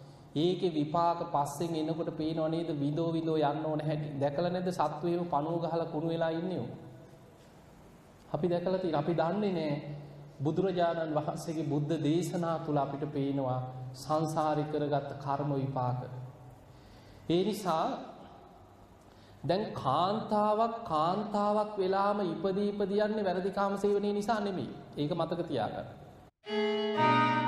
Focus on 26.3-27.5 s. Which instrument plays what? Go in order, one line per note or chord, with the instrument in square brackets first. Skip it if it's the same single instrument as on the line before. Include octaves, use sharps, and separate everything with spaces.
[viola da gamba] A3 G#4
[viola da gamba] B2 D4 [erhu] D#4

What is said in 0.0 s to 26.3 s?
ඒකේ විපාක පස්සෙන් එනකොට පේනව නේද විදෝ විදෝ යන්න ඕන හැටි. දැකලා නැද්ද සත්තු එහෙම පණුව ගහලා කුණු වෙලා ඉන්නේ උ. අපි දැකලා තියෙන අපි දන්නේ නෑ බුදුරජාණන් වහන්සේගේ බුද්ධ දේශනා තුල අපිට පේනවා සංසාරේ කරගත්ත කර්ම විපාක. ඒ නිසා දැන් කාන්තාවක් කාන්තාවක් වෙලාම ඉපදී ඉපදියන්නේ වැරදි කාම සේවනයේ නිසා නෙමෙයි. ඒක මතක තියාගන්න.